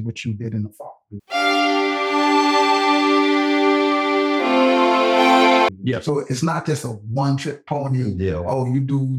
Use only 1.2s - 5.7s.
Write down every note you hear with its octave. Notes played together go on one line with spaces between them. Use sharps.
D4 G4 F5
A5
A3 C4 F4 A4
G5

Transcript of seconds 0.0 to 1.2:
what you did in the fall.